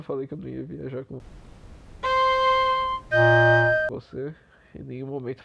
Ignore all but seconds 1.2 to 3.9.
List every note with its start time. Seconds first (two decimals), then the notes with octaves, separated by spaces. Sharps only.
2.04 C5 C6
3.12 A#2 D#5 G6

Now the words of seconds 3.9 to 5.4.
você. Em nenhum momento eu